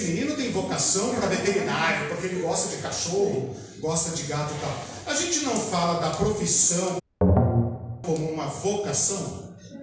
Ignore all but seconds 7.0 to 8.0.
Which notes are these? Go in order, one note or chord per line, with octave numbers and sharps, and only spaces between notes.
F#2
F2
A#2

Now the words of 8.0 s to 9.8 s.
como uma vocação.